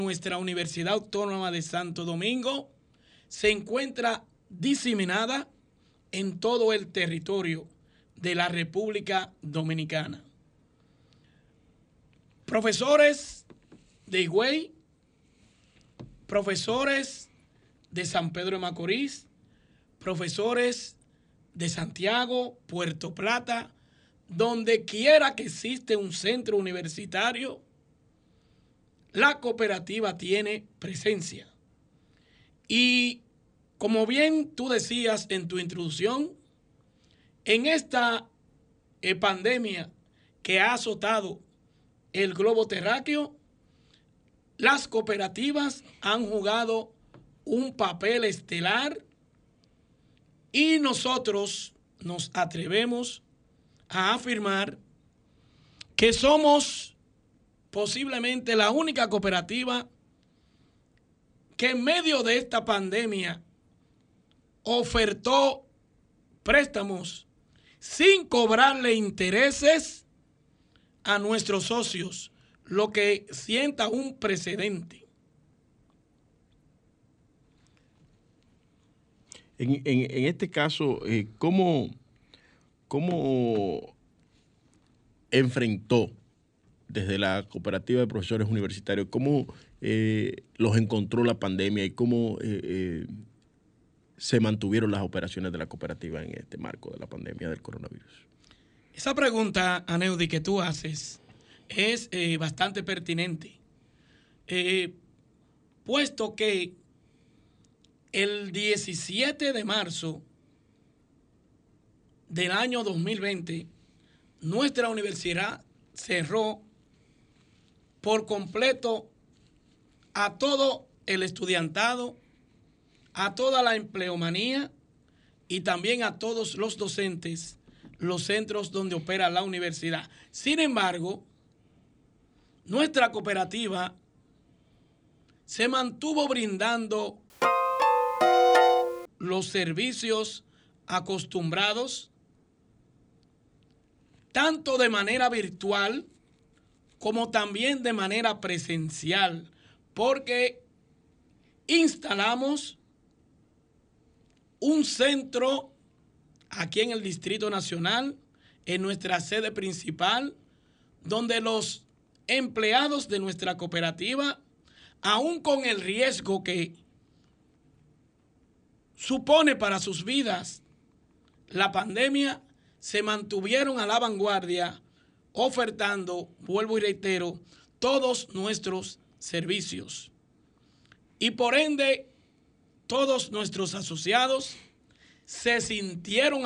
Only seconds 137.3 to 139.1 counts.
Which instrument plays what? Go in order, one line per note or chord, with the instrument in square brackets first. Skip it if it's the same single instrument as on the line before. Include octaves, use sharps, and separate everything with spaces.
[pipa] A#4 F5 [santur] C5 D#6
[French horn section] B4 [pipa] C#5 A5
[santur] F4 [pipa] D#5 [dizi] F#5
[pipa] A4 D#5 F5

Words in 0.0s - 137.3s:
nuestra Universidad Autónoma de Santo Domingo se encuentra diseminada en todo el territorio de la República Dominicana. Profesores de Higüey, profesores de San Pedro de Macorís, profesores de Santiago, Puerto Plata, donde quiera que existe un centro universitario, la cooperativa tiene presencia. Y como bien tú decías en tu introducción, en esta eh, pandemia que ha azotado el globo terráqueo, las cooperativas han jugado un papel estelar y nosotros nos atrevemos a afirmar que somos posiblemente la única cooperativa que en medio de esta pandemia ofertó préstamos sin cobrarle intereses a nuestros socios, lo que sienta un precedente. En, en, este caso, eh, ¿cómo, ¿cómo enfrentó desde la cooperativa de profesores universitarios, cómo eh, los encontró la pandemia y cómo eh, se mantuvieron las operaciones de la cooperativa en este marco de la pandemia del coronavirus? Esa pregunta, Aneudi, que tú haces es eh, bastante pertinente, eh, puesto que el 17 de marzo del año 2020, nuestra universidad cerró por completo a todo el estudiantado, a toda la empleomanía y también a todos los docentes, los centros donde opera la universidad. Sin embargo, nuestra cooperativa se mantuvo brindando